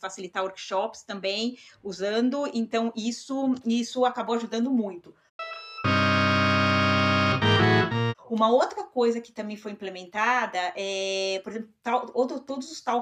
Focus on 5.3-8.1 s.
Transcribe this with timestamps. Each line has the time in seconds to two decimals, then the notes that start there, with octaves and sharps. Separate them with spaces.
5.39 E5
5.53 E6
5.84 G2 C3 D#4 C#5 D#6 F6
7.42 G#2 E3 A#3 G5 A#5 D6
7.59 A2 E3 F#3 E4 F#4 G#4
7.91 A#2 A#5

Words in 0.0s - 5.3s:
facilitar workshops também usando então, isso, isso acabou ajudando muito.